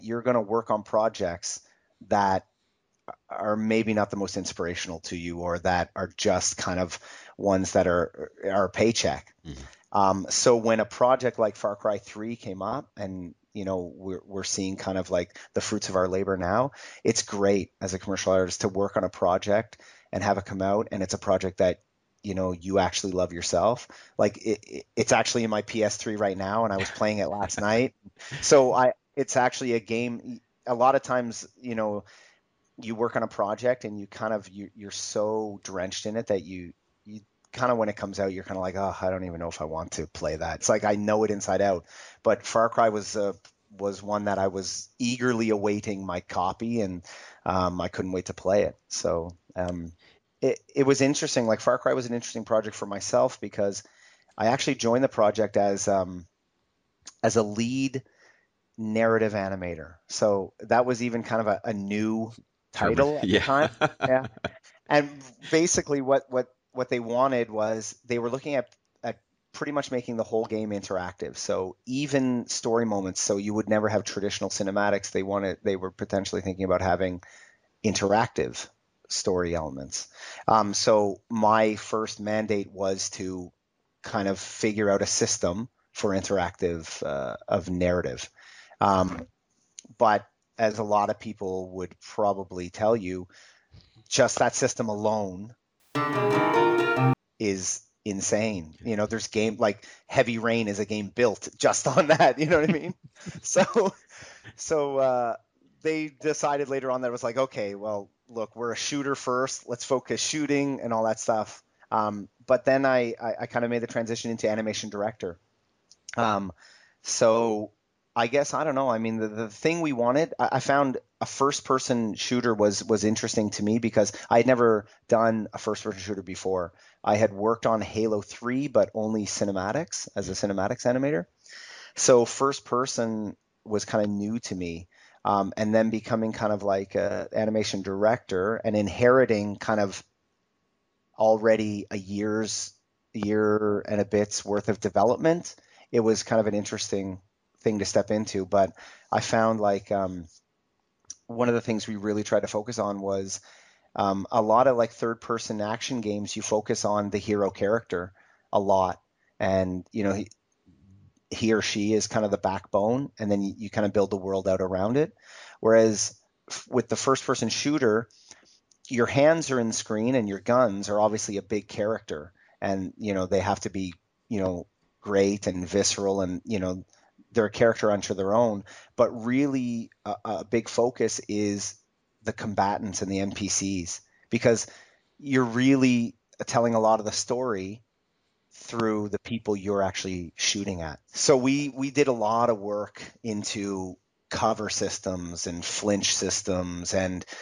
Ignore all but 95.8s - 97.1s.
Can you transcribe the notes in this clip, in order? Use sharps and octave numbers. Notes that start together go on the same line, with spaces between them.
D3
B2 G#3
A2 D#3 E3
F4 A#4
F4 A#4
C3